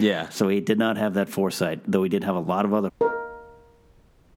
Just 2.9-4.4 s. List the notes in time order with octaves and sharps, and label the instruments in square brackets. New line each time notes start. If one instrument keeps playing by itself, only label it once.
[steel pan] A#4